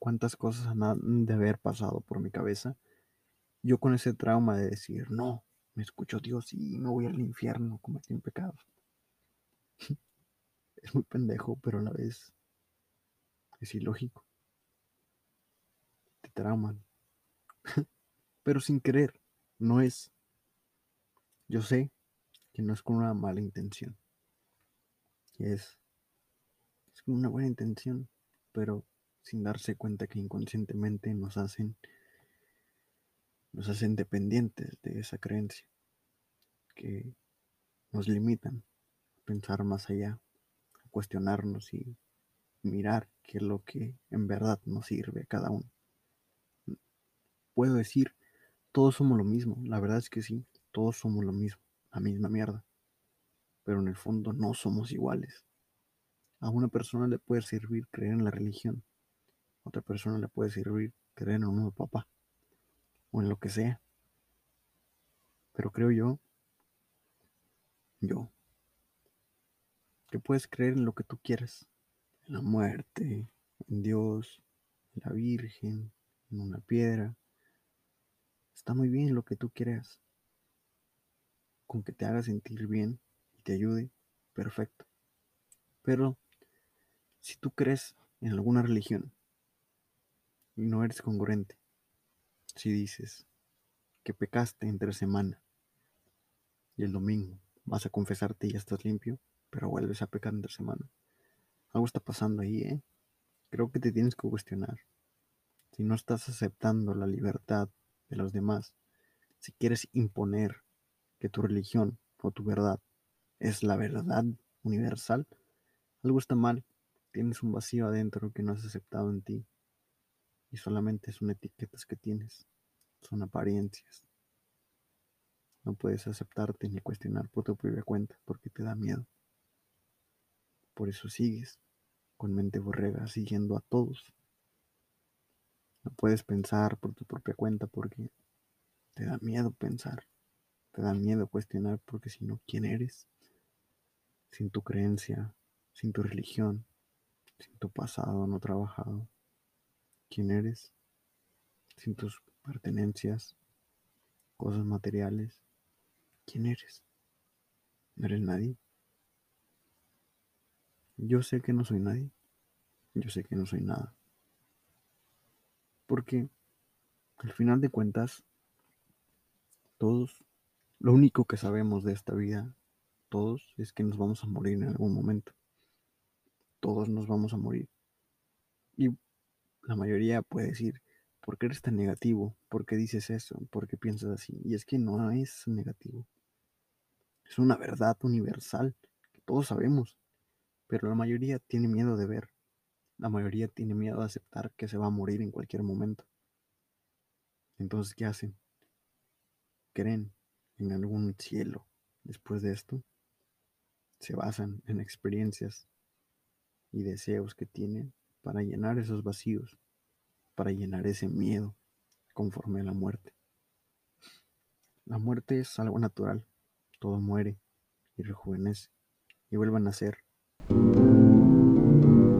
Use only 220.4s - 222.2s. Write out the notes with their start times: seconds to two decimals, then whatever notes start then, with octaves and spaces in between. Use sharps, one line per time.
220.50 G2 A#2
220.76 A2 C3
221.16 C3 E3
221.56 A#2 D3
221.82 G2 A#2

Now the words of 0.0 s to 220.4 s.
cuántas cosas han de haber pasado por mi cabeza. Yo con ese trauma de decir, no, me escucho Dios y me voy al infierno, cometí un pecado. es muy pendejo, pero a la vez es ilógico. Trauman. pero sin querer, no es. Yo sé que no es con una mala intención. Es, es con una buena intención, pero sin darse cuenta que inconscientemente nos hacen nos hacen dependientes de esa creencia, que nos limitan a pensar más allá, a cuestionarnos y mirar qué es lo que en verdad nos sirve a cada uno. Puedo decir todos somos lo mismo, la verdad es que sí, todos somos lo mismo, la misma mierda. Pero en el fondo no somos iguales. A una persona le puede servir creer en la religión, a otra persona le puede servir creer en un nuevo papá, o en lo que sea. Pero creo yo, yo, que puedes creer en lo que tú quieras, en la muerte, en Dios, en la Virgen, en una piedra, Está muy bien lo que tú creas. Con que te haga sentir bien y te ayude, perfecto. Pero si tú crees en alguna religión y no eres congruente, si dices que pecaste entre semana y el domingo vas a confesarte y ya estás limpio, pero vuelves a pecar entre semana, algo está pasando ahí, ¿eh? Creo que te tienes que cuestionar. Si no estás aceptando la libertad de los demás, si quieres imponer que tu religión o tu verdad es la verdad universal, algo está mal. Tienes un vacío adentro que no has aceptado en ti. Y solamente son etiquetas que tienes. Son apariencias. No puedes aceptarte ni cuestionar por tu propia cuenta porque te da miedo. Por eso sigues con mente borrega siguiendo a todos no puedes pensar por tu propia cuenta porque te da miedo pensar. Te da miedo cuestionar porque si no, ¿quién eres? Sin tu creencia, sin tu religión, sin tu pasado no trabajado. ¿Quién eres? Sin tus pertenencias, cosas materiales. ¿Quién eres? No eres nadie. Yo sé que no soy nadie. Yo sé que no soy nada. Porque al final de cuentas, todos, lo único que sabemos de esta vida, todos, es que nos vamos a morir en algún momento. Todos nos vamos a morir. Y la mayoría puede decir, ¿por qué eres tan negativo? ¿Por qué dices eso? ¿Por qué piensas así? Y es que no es negativo. Es una verdad universal que todos sabemos, pero la mayoría tiene miedo de ver. La mayoría tiene miedo de aceptar que se va a morir en cualquier momento. Entonces, ¿qué hacen? ¿Creen en algún cielo después de esto? Se basan en experiencias y deseos que tienen para llenar esos vacíos, para llenar ese miedo conforme a la muerte. La muerte es algo natural, todo muere y rejuvenece y vuelve a nacer,